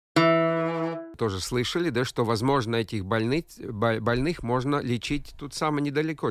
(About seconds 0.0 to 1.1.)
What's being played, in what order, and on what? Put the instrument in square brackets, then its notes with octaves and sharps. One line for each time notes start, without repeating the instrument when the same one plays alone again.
[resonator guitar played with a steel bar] E3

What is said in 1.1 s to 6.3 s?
тоже слышали, да, что, возможно, этих больных, больных можно лечить тут самое недалеко,